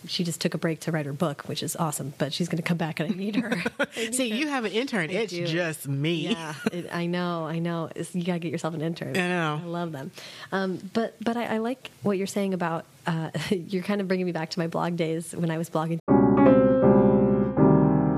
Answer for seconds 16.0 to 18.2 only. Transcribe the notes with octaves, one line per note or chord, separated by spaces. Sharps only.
C#2 B2 G3 C#4
C#4
C4
C#2 B2 G3
D2 C3 D#3 G3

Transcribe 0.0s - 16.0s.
she just took a break to write her book which is awesome but she's going to come back and i need her I need See, her. you have an intern. it's do. just me. Yeah, it, I know, I know. It's, you gotta get yourself an intern. I know. I love them. Um, but but I, I like what you're saying about. Uh, you're kind of bringing me back to my blog days when I was blogging